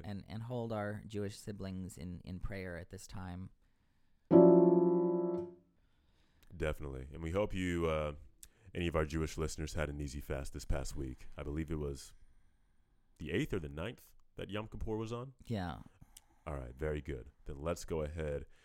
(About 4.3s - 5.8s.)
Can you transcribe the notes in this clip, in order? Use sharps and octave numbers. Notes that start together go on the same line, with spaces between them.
F3 F#3 C#4 E4 D5